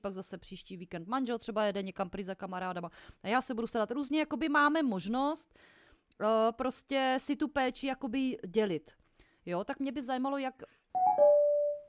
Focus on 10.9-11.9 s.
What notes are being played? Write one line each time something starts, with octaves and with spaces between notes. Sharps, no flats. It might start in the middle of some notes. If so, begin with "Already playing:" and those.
F#5
G#5
D5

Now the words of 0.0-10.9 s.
pak zase příští víkend manžel třeba jede někam prý za kamarádama a já se budu starat různě, jakoby máme možnost uh, prostě si tu péči jakoby dělit. Jo, tak mě by zajímalo, jak,